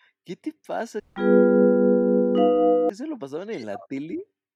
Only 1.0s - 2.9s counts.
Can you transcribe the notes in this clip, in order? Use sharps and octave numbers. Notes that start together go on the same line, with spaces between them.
G3 B3 F4 G#4 B4
D#4 B4 F5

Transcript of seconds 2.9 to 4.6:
¿Eso lo pasaban en la tele?